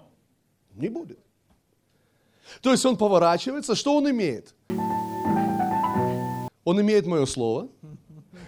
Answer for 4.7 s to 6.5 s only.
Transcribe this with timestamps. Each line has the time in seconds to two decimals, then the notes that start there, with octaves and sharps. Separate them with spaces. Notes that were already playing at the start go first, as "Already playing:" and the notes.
Already playing: A2 F#3
4.78 A5
4.90 A5
5.25 A2 E3 G3 A5
5.36 G5
5.48 G5
5.59 F#5
5.71 A5
5.83 B5
5.94 B2 F#3 A5